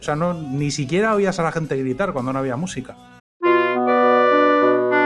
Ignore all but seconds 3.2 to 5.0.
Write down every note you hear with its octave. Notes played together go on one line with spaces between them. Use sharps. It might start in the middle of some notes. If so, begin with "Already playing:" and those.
B2 F4
B3
B4 D5
B2
D4
B2
D4